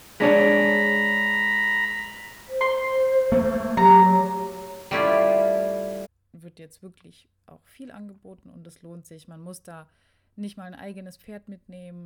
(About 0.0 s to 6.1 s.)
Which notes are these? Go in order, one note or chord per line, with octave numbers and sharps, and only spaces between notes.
G#3 D4 C#5 A#5 B5
C5
C6
A3 A#3
F#3 G4 A#5
C#5
G3 A3 E4 F4